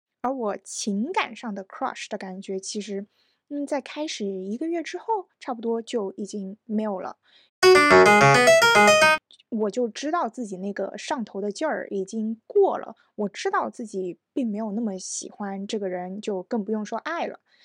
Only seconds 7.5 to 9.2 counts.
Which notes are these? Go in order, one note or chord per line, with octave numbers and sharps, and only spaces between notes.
F#4
D4
F#2
G#3
C#3
B3
E5
A#4
G#3
D#5
D#4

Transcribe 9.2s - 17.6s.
我就知道自己那个上头的劲儿已经过了，我知道自己并没有那么喜欢这个人，就更不用说爱了。